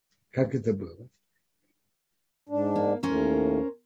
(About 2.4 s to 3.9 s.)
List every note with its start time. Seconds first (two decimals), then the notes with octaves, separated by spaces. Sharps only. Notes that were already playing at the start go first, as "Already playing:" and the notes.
2.49 G#2 D4
2.76 A#3
3.03 D#2 A2 C#4 A#4 C5